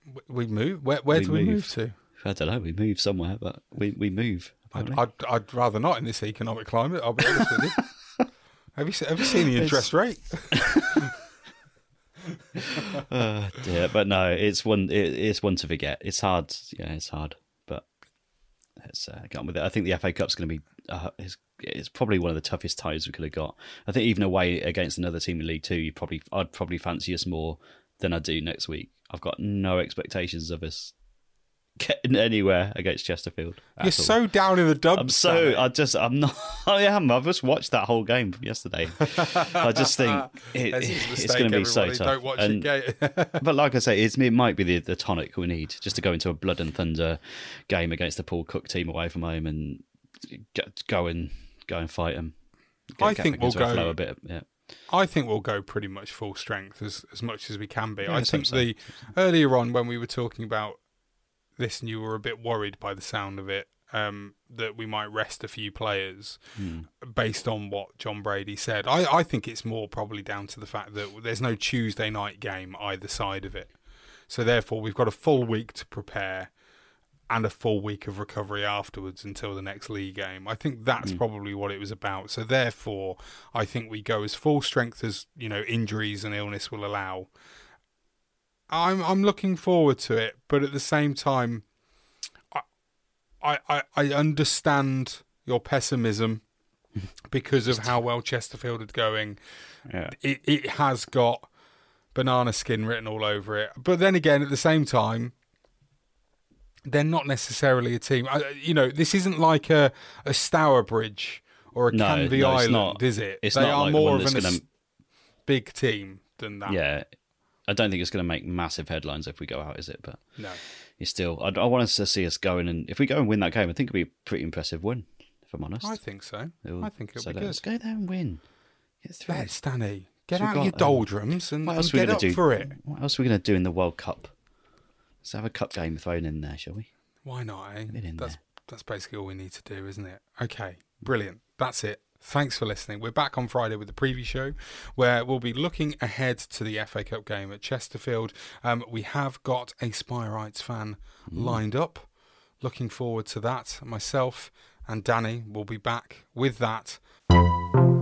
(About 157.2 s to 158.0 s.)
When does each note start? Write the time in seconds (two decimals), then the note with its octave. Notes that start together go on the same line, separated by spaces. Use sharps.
157.30 F2 B5
157.74 C3 F3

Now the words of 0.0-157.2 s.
We move. Where, where We do we move move. to? I don't know. We move somewhere, but we we move. I'd. I'd, I'd rather not in this economic climate. I'll be honest with you. Have you have you seen the interest rate? Uh, dear, but no, it's one. It, it's one to forget. It's hard. Yeah, it's hard. But it's uh, get on with it. I think the FA Cup's going to be. Uh, it's, it's probably one of the toughest ties we could have got. I think even away against another team in League Two, you probably I'd probably fancy us more than I do next week. I've got no expectations of us getting anywhere against Chesterfield. You're all. so down in the dumps. I'm so I just I'm not I am I've just watched that whole game from yesterday. I just think it, That's his it's going to be so tough. Don't watch And- it. But like I say, it's, it might be the, the tonic we need just to go into a blood and thunder game against the Paul Cook team away from home and get, go and go and fight them. I think we'll go- a bit. Yeah, I think we'll go pretty much full strength as as much as we can be. Yeah, I think think the earlier on when we were talking about this, and you were a bit worried by the sound of it, um, that we might rest a few players Hmm. based on what Jon Brady said. I, I think it's more probably down to the fact that there's no Tuesday night game either side of it, so therefore we've got a full week to prepare. And a full week of recovery afterwards until the next league game. I think that's hmm. probably what it was about. So therefore, I think we go as full strength as you know injuries and illness will allow. I'm I'm looking forward to it, but at the same time, I I I, I understand your pessimism because of how well Chesterfield is going. yeah. It it has got banana skin written all over it, but then again, at the same time. They're not necessarily a team. I, you know, this isn't like a, a Stourbridge or a No, Canvey no, Island, not. is it? It's they not are like more of a gonna- big team than that. yeah. I don't think it's going to make massive headlines if we go out, is it? But No. it's still. I, I want us to see us going, and if we go and win that game, I think it'll be a pretty impressive win. If I'm honest, I think so. It'll- I think it'll so be good. Let's go there and win. Get through. Let's, Danny. Get So out got, your um, doldrums and, What and we get up do for it. What else are we going to do in the World Cup? Let's have a cup game thrown in there, shall we? Why not, eh? it in That's there. that's basically all we need to do, isn't it? Okay, brilliant. That's it. Thanks for listening. We're back on Friday with the preview show where we'll be looking ahead to the FA Cup game at Chesterfield. Um, we have got a Spireites fan lined up. Looking forward to that. Myself and Danny will be back with that